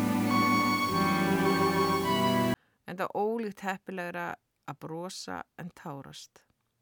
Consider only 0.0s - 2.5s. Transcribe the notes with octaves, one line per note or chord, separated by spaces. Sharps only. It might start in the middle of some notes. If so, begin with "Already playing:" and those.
Already playing: A2 G3 B3 D4
C#6
F#2 E3 G3
C#6
C#6
B2 G3 B3 E4 B5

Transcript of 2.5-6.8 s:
en það ólíkt heppilegra að brosa en tárast.